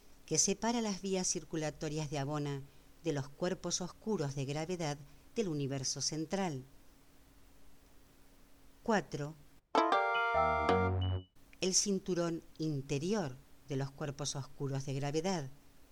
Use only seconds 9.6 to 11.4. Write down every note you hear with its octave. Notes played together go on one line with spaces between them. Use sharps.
E4 F4 A4 D#5
G4 A4 A#4 D5 F5 D6
F6 D#7 F#7
D#2 E5 G5 E6
F#2 F#3 A#3
F#7